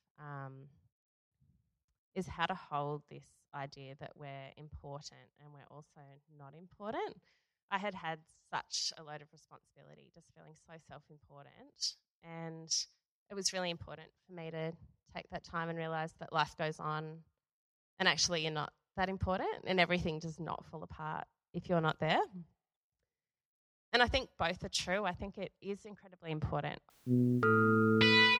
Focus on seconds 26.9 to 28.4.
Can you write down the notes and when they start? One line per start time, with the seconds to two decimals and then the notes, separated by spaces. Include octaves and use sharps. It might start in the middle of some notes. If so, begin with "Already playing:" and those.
27.07 B2
27.43 A2 A4 D#6 F6
28.02 B4